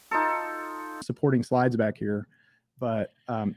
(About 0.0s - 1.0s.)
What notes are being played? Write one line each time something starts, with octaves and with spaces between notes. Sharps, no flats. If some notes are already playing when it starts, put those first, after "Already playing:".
D#4 F4 A4